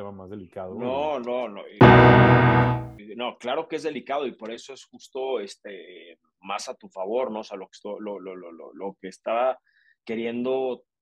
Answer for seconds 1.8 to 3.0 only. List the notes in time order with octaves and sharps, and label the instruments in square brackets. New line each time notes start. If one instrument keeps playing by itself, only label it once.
[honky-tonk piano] F1 C2 [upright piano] B2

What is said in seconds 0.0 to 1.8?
tema más delicado. No, no, no,